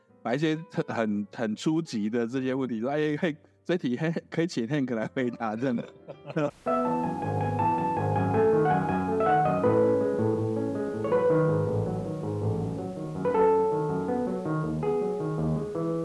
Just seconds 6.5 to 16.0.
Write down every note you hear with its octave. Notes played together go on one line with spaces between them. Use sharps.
B3 E5
E3 A5
F#2 G#5
G#1 G#5
B3 G#5
E3 A5
F#2 A5
G#1 G#5
F#2 G#5
A3 G#5
D#3
F#5
F#2 G#5
F#2 G#5
A3
E5
D#3 F#5
F#2 D#5
A2 B4
C#4
G#3
A2
A2
C#4
G#3
A2
C#5
F#3 B4
D#3
G#2
A1
F#3
D#3
G#2
A1
F#2
F#3
D#3
F#2
B4
F#2 A4
F#3
D#3
F#2
B3
F#3
D#3
D#2
B3 G#4
F#3
D#3
D#2
G#3
E3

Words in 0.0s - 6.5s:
把一些很很初级的这些问题说，哎嘿。这题 可以请 Hank 来回答，真的